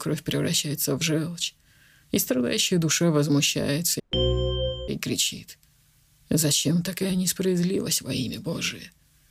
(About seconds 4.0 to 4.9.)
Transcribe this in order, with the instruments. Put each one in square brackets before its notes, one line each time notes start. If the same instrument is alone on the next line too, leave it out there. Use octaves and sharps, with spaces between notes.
[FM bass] B1 [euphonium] F#4 [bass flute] C5 [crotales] G7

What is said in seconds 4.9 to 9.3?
и кричит– Зачем такая несправедливость во имя Божие?